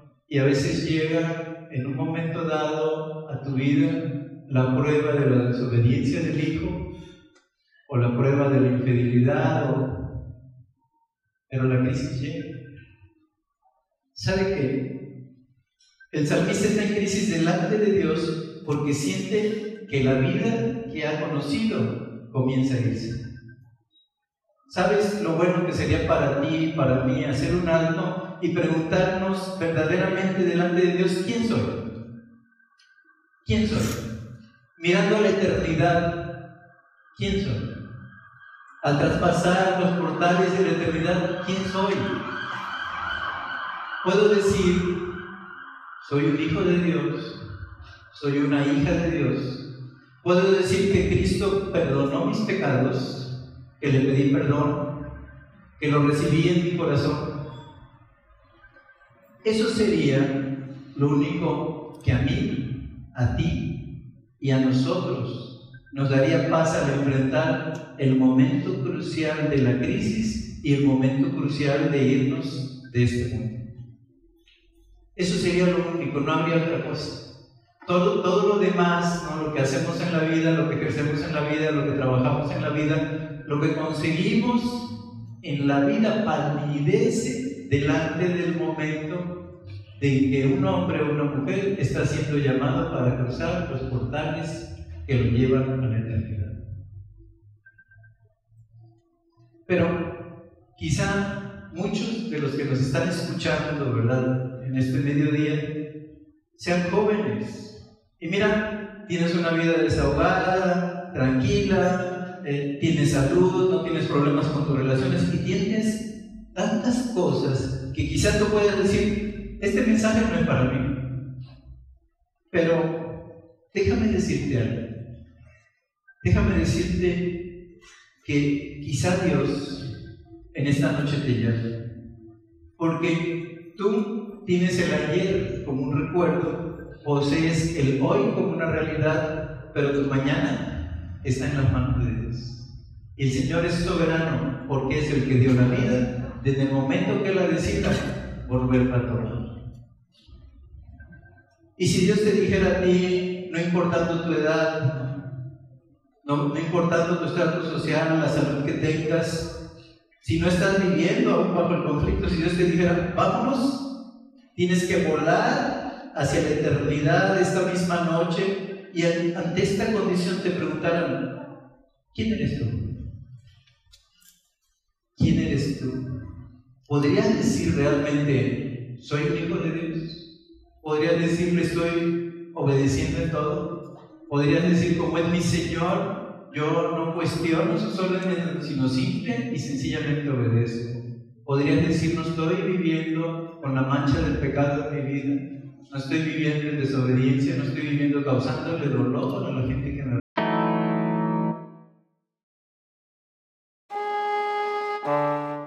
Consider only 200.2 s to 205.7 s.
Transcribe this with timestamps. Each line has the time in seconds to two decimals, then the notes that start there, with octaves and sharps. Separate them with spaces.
200.38 E3 F#3 A3 D#4 E4
203.94 G#4
205.06 D3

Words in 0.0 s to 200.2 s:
y a veces llega en un momento dado a tu vida la prueba de la desobediencia del hijo o la prueba de la infidelidad, o... pero la crisis llega. ¿Sabe qué? El salmista está en crisis delante de Dios porque siente que la vida que ha conocido comienza a irse. ¿Sabes lo bueno que sería para ti y para mí hacer un alto y preguntarnos verdaderamente delante de Dios quién soy? ¿Quién soy? Mirando la eternidad, ¿quién soy? al traspasar los portales de la eternidad, ¿quién soy? Puedo decir, soy un hijo de Dios, soy una hija de Dios. Puedo decir que Cristo perdonó mis pecados, que le pedí perdón, que lo recibí en mi corazón. Eso sería lo único que a mí, a ti y a nosotros nos daría paz al enfrentar el momento crucial de la crisis y el momento crucial de irnos de este mundo. Eso sería lo único, no habría otra cosa. Todo, todo lo demás, lo que hacemos en la vida, lo que crecemos en la vida, lo que trabajamos en la vida, lo que conseguimos en la vida palidece delante del momento de que un hombre o una mujer está siendo llamado para cruzar los portales que lo llevan a la eternidad. Pero quizá muchos de los que nos están escuchando, ¿verdad? En este mediodía, sean jóvenes. Y mira, tienes una vida desahogada, tranquila, eh, tienes salud, no tienes problemas con tus relaciones y tienes tantas cosas que quizás tú puedes decir, este mensaje no es para mí. Pero déjame decirte algo. Déjame decirte que quizá Dios en esta noche te llame. Porque tú tienes el ayer como un recuerdo, posees el hoy como una realidad, pero tu mañana está en las manos de Dios. El Señor es soberano porque es el que dio la vida desde el momento que la decida volver a tomar. Y si Dios te dijera a ti, no importando tu edad, no, importando tu estatus social, la salud que tengas, si no estás viviendo aún bajo el conflicto, si Dios te dijera, vámonos, tienes que volar hacia la eternidad esta misma noche y ante esta condición te preguntaran, ¿quién eres tú? ¿Quién eres tú? ¿Podrías decir realmente, soy un hijo de Dios? ¿Podrías decirle, estoy obedeciendo en todo? Podrías decir, como es mi Señor, yo no cuestiono sus órdenes, sino simple y sencillamente obedezco. Podrías decir, no estoy viviendo con la mancha del pecado en mi vida, no estoy viviendo en desobediencia, no estoy viviendo causándole dolor a la gente que me